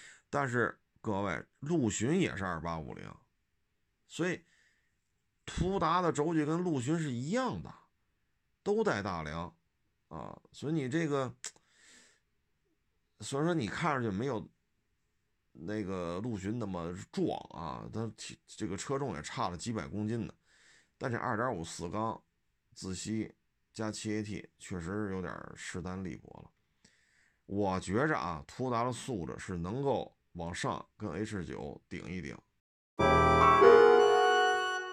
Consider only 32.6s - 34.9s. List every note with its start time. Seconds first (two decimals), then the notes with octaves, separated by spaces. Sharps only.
32.99 E1 E4 G4 D6
33.41 C#6 E6
33.61 B3 F4 G#4 A#4 F#5
33.98 F#4 F#6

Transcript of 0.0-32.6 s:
但是各位，陆巡也是二八五零，所以途达的轴距跟陆巡是一样的，都带大梁啊。所以你这个，所以说你看上去没有那个陆巡那么壮啊，它体这个车重也差了几百公斤呢。但这2.5四缸 自吸 加 7AT 确实有点势单力薄了。我觉着啊，途达的素质是能够往上跟 H9 顶一顶，